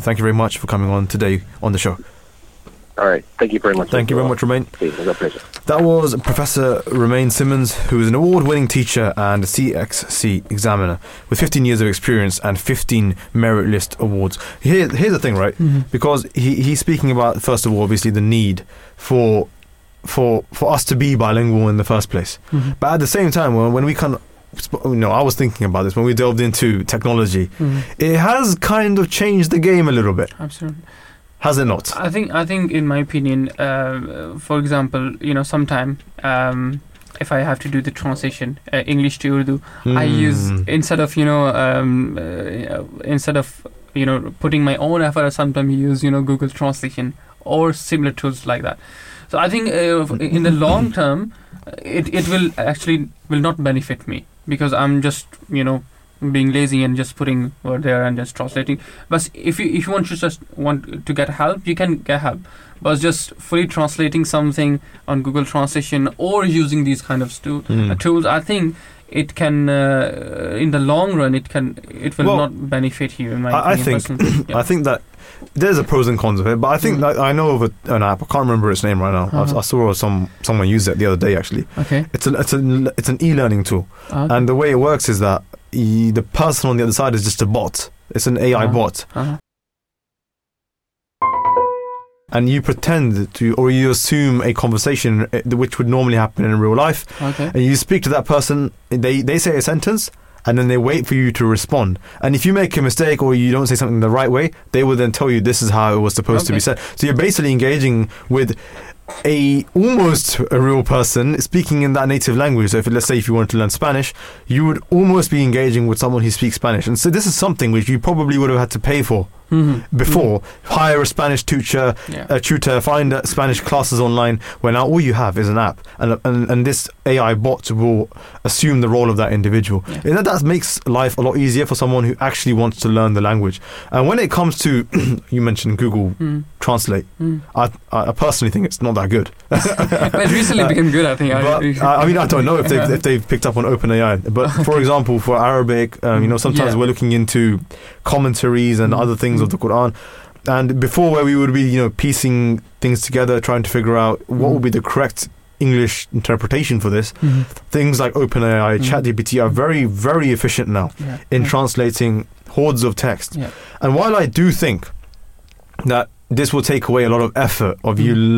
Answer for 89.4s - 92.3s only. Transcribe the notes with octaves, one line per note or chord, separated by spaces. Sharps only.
C6
B5
B5
B4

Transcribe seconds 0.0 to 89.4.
Thank you very much for coming on today on the show. All right. Thank you very much. Thank you very much, Romain. It pleasure. That was Professor Romain Simmons, who is an award winning teacher and a CXC examiner with 15 years of experience and 15 merit list awards. Here, here's the thing, right? Because he, he's speaking about, first of all, obviously, the need for. For, for us to be bilingual in the first place, Mhm. but at the same time, when, when we kind of, you know, I was thinking about this when we delved into technology. Mhm. It has kind of changed the game a little bit, Absolutely. Has it not? I think I think in my opinion, uh, for example, you know, sometime um, if I have to do the translation uh, English to Urdu, I use Hmm. instead of you know um, uh, instead of you know putting my own effort, I sometimes use you know Google Translation or similar tools like that. So I think uh, in the long term, it it will actually will not benefit me because I'm just you know being lazy and just putting word there and just translating. But if you if you want to just want to get help, you can get help. But just fully translating something on Google Translation or using these kind of stu- Mm. uh, tools, I think it can uh, in the long run it can it will Well, not benefit you. In my I, I think. Yeah. I think that there's a pros and cons of it, but I think Mm. that I know of a, an app. I can't remember its name right now. I, Uh-huh. I saw some someone use it the other day. Actually, okay. it's an it's an it's an e-learning tool, Uh, and the way it works is that the person on the other side is just a bot. It's an AI Uh-huh. bot, uh-huh.